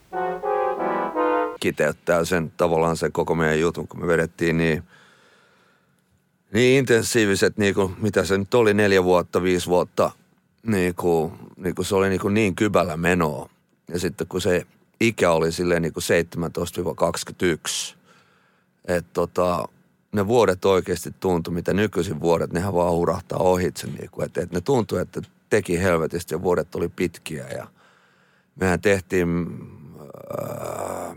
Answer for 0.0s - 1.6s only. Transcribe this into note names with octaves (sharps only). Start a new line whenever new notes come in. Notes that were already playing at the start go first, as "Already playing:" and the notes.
F3 F#3 F#4 G#4
F#3 G4 G#4 C5
F3 G3 G#3 B3 E4 F#4
D#4 F4 A4 B4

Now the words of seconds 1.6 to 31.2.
kiteyttää sen tavallaan se koko meidän jutun, kun me vedettiin niin, niin intensiiviset, niin kuin, mitä se nyt oli, neljä vuotta, viisi vuotta, niin kuin, niin kuin se oli niin, kuin niin kybällä menoa. Ja sitten kun se ikä oli silleen niin kuin 17-21, että tota, ne vuodet oikeasti tuntui, mitä nykyisin vuodet, nehän vaan hurahtaa ohitse. Niin kuin, että, että ne tuntui, että teki helvetisti ja vuodet oli pitkiä ja mehän tehtiin, äh,